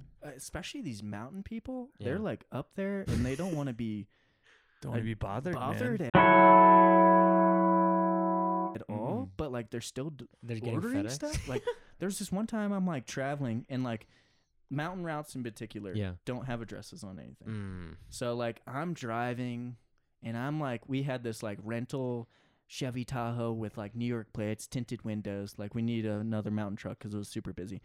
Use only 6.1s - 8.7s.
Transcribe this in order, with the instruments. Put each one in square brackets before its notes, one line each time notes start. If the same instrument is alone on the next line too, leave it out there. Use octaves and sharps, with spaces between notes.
[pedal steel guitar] F#3 E4 A4 C#5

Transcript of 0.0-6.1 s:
especially these mountain people, Yeah. they're like up there and they don't want to be Don't want to be bothered, bothered man.